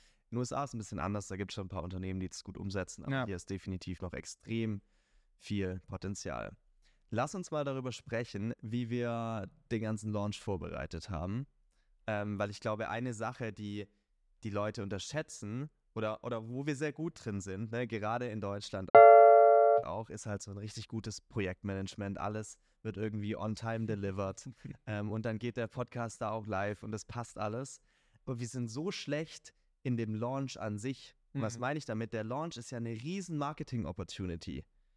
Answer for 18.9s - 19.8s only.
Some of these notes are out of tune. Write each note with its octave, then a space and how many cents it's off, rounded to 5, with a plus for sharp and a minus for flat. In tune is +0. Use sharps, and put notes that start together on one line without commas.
A4 +0 D5 -35 F5 -30